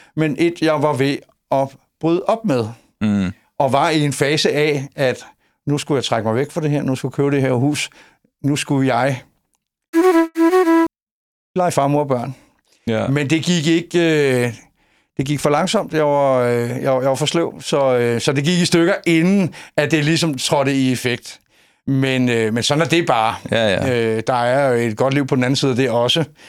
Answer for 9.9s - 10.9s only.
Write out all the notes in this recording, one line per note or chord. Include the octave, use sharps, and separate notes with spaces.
E4
F#4
E4
E4
F#4
E4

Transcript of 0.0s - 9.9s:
Men et, jeg var ved at bryde op med. Mm. Og var i en fase af, at nu skulle jeg trække mig væk fra det her, nu skulle jeg købe det her hus, nu skulle jeg